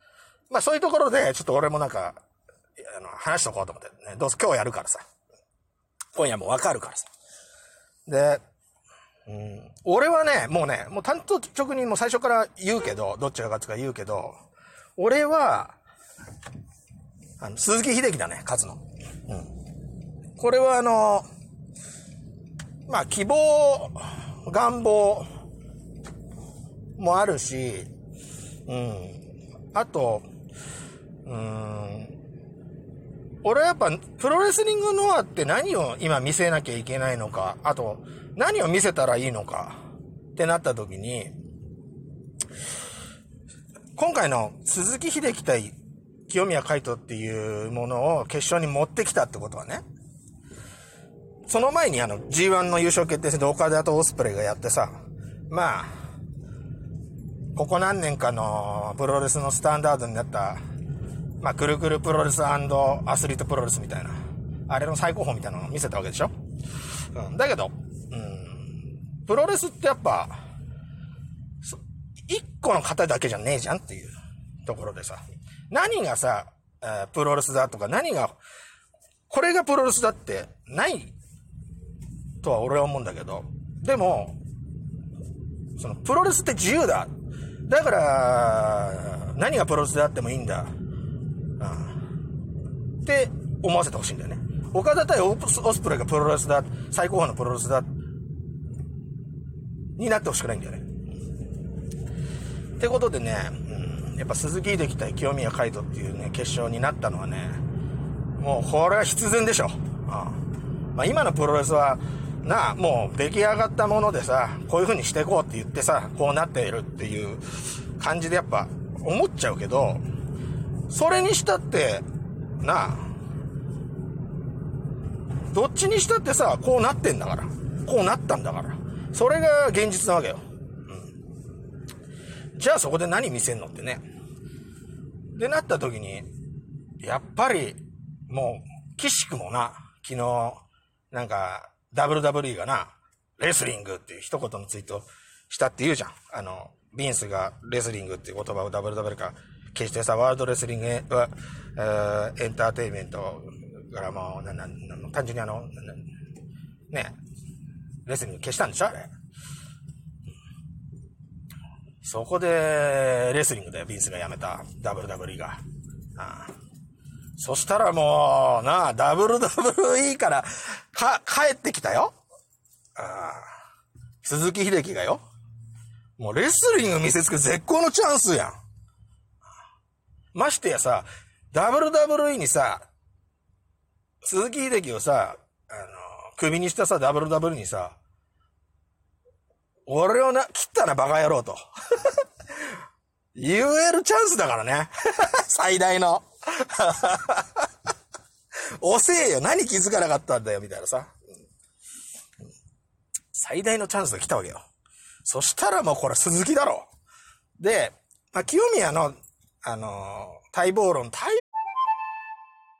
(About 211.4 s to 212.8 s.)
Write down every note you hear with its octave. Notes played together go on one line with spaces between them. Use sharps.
A5
G5
C6
A5
A5